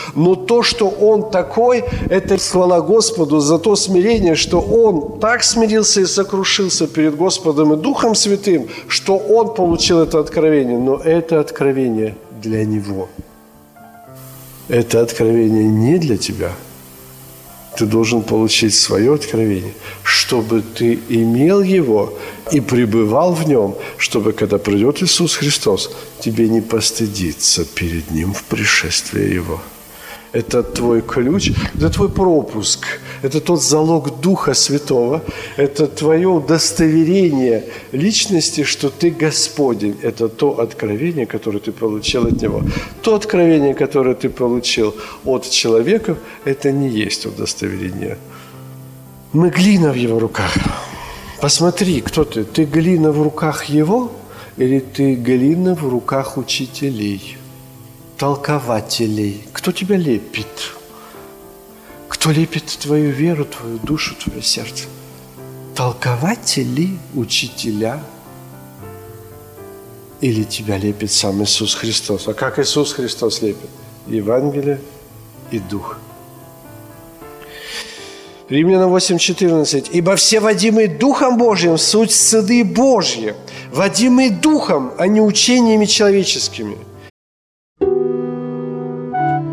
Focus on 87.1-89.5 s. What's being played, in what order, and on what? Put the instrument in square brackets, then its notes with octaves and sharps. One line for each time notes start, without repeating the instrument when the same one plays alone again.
[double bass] D#3 B3 [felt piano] F#4 G4
[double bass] D3 E4 [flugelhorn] F#5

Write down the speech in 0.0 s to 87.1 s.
Но то, что он такой, это слава Господу за то смирение, что он так смирился и сокрушился перед Господом и Духом Святым, что он получил это откровение. Но это откровение для него. Это откровение не для тебя– ты должен получить свое откровение, чтобы ты имел его и пребывал в нем, чтобы, когда придет Иисус Христос, тебе не постыдиться перед Ним в пришествии Его. Это твой ключ, это твой пропуск, это тот залог Духа Святого, это твое удостоверение личности, что ты Господень. Это то откровение, которое ты получил от Него. То откровение, которое ты получил от человека, это не есть удостоверение. Мы глина в Его руках. Посмотри, кто ты. Ты глина в руках Его или ты глина в руках учителей? Толкователей. Кто тебя лепит? Кто лепит твою веру, твою душу, твое сердце? Толкователи, учителя? Или тебя лепит сам Иисус Христос? А как Иисус Христос лепит? Евангелие и Дух. Римлянам 8.14. «Ибо все водимые Духом Божьим суть сыны Божьи, водимые Духом, а не учениями человеческими».